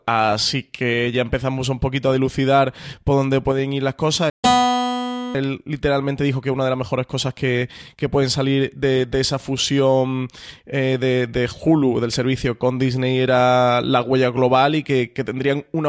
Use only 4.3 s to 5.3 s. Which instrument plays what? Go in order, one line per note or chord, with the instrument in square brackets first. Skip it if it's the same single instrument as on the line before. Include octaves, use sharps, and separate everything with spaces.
[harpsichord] B3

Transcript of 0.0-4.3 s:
Así que ya empezamos un poquito a dilucidar por dónde pueden ir las cosas.